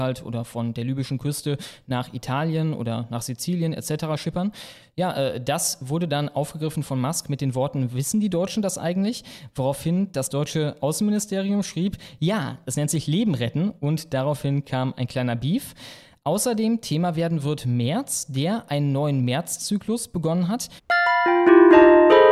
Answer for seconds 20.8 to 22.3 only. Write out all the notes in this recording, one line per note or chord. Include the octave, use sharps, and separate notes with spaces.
F5 F6 A6
F5 B5
F4 G5
E4 F4 G4
D#4 F4 D#5 A5
G#4 A4 C5 D#5 B5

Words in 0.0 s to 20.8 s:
halt oder von der libyschen Küste nach Italien oder nach Sizilien etc. schippern. Ja, äh, das wurde dann aufgegriffen von Musk mit den Worten, wissen die Deutschen das eigentlich? Woraufhin das deutsche Außenministerium schrieb, ja, es nennt sich Leben retten und daraufhin kam ein kleiner Beef. Außerdem Thema werden wird März, der einen neuen Märzzyklus begonnen hat.